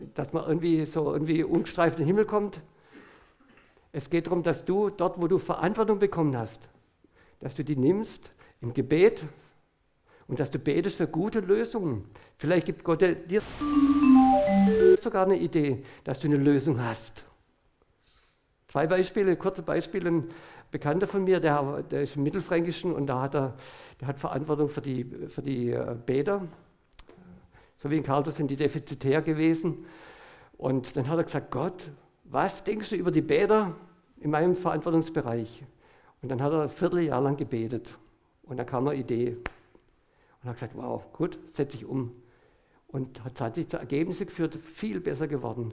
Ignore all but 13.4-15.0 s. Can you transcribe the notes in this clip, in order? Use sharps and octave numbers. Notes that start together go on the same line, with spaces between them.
D4
C#4
D4
C4
G5
D5
G3
A4
F#4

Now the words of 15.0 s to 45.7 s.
sogar eine Idee, dass du eine Lösung hast. Zwei Beispiele, kurze Beispiele. Ein Bekannter von mir, der, der ist im Mittelfränkischen und da hat er, der hat Verantwortung für die, für die äh, Bäder. So wie in Karlsruhe sind die defizitär gewesen. Und dann hat er gesagt, Gott, was denkst du über die Bäder in meinem Verantwortungsbereich? Und dann hat er ein Vierteljahr lang gebetet. Und dann kam eine Idee. Und hat gesagt, wow, gut, setze ich um. Und hat tatsächlich zu Ergebnissen geführt, viel besser geworden.